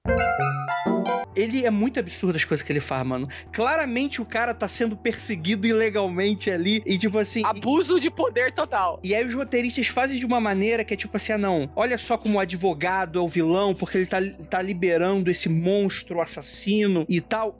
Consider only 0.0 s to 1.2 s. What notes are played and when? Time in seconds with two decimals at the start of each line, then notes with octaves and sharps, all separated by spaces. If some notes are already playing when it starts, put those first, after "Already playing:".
0.05 B1 F2 A#3 C5
0.17 F5 F#5 E6
0.38 C#3 F#5 D#6 E6
0.68 F5 A5 B5 A6
0.86 F#3 G3 A#3 E4
1.06 B4 F5 G5